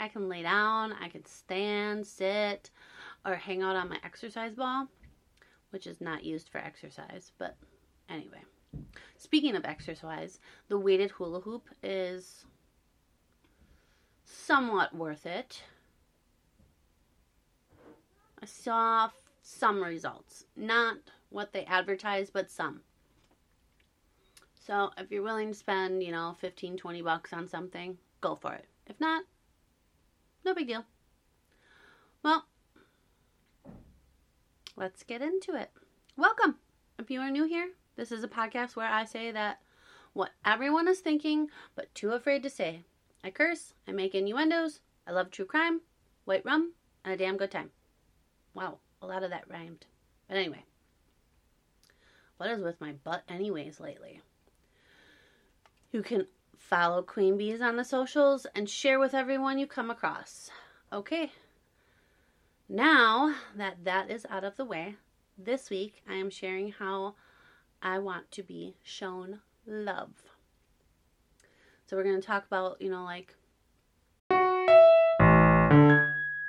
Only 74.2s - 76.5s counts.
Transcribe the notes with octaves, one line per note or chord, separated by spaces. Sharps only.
F#4
E5
A1
D3
G#6